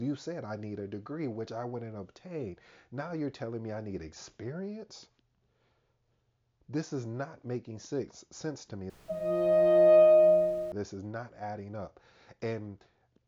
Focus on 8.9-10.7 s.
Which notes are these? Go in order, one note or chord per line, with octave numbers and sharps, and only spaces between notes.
F3 D#5